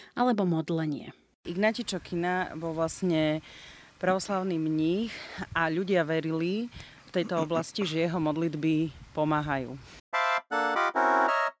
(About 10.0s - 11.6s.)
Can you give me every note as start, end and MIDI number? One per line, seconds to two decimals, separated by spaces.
10.14 10.37 72
10.14 10.37 76
10.14 10.37 77
10.14 10.37 81
10.14 10.37 83
10.14 10.37 86
10.52 10.74 58
10.52 10.74 62
10.52 10.74 69
10.52 10.74 78
10.52 10.74 90
10.76 10.89 65
10.76 10.89 67
10.76 10.89 75
10.76 10.89 78
10.76 10.89 83
10.76 10.89 86
10.95 11.27 60
10.95 11.27 61
10.95 11.27 64
10.95 11.27 66
10.95 11.27 70
11.28 11.47 73
11.28 11.47 75
11.28 11.47 76
11.28 11.47 82
11.28 11.47 89